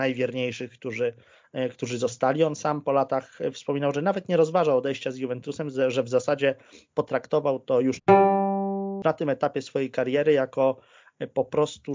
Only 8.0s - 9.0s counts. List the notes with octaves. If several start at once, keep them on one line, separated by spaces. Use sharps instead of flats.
G3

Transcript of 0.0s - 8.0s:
najwierniejszych, którzy, e, którzy zostali. On sam po latach wspominał, że nawet nie rozważał odejścia z Juventusem, że w zasadzie potraktował to już